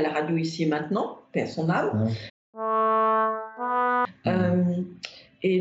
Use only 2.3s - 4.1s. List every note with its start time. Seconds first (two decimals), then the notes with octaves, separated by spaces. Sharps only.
2.57 A3
3.60 B3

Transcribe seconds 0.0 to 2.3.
la radio ici et maintenant, paix à son âme.